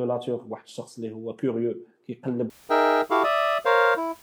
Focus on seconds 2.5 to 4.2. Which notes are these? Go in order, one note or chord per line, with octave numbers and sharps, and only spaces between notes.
D#4 G#4 A#4 E5 G5
E4 F#4 G4 A4 F5
D5 E5 D#6
A#4 C5 C#5 F5
E4